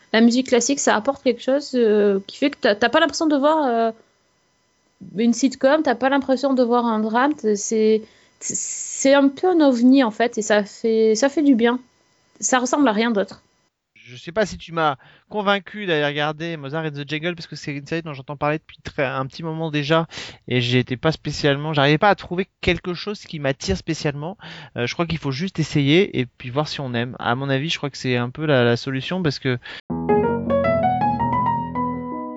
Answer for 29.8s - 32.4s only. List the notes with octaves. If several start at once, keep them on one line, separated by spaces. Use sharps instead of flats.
E2
F#1 G#4
F#1 A#4
F#1 C#5
E1 E5
E1 F#5
D#2 G#5
E1 A#5
B5
E1
A#5
E1
B3 B5
B3
D#4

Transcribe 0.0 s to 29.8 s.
la musique classique, ça apporte quelque chose euh, qui fait que t'as pas l'impression de voir euh, une sitcom, t'as pas l'impression de voir un drame. C'est c'est un peu un ovni en fait, et ça fait ça fait du bien. Ça ressemble à rien d'autre. Je sais pas si tu m'as convaincu d'aller regarder Mozart and the Jungle parce que c'est une série dont j'entends parler depuis très, un petit moment déjà et j'étais pas spécialement, j'arrivais pas à trouver quelque chose qui m'attire spécialement. Euh, je crois qu'il faut juste essayer et puis voir si on aime. À mon avis, je crois que c'est un peu la, la solution parce que